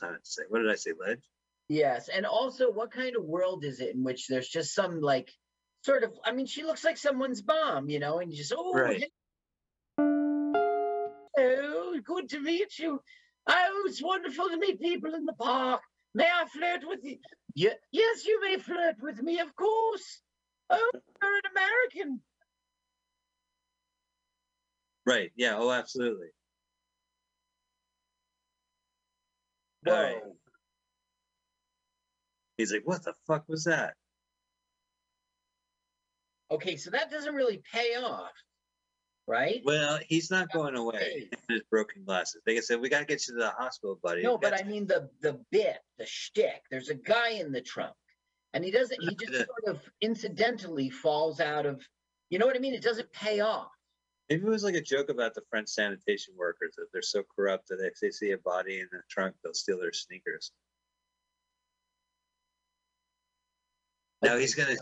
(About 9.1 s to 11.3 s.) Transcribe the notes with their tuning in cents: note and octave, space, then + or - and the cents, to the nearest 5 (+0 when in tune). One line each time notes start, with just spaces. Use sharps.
D4 +0 E5 +30
G#4 +0 F5 +0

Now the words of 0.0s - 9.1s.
not it to say. What did I say? Ledge? Yes, and also, what kind of world is it in which there's just some like sort of? I mean, she looks like someone's mom, you know, and you just oh, Right.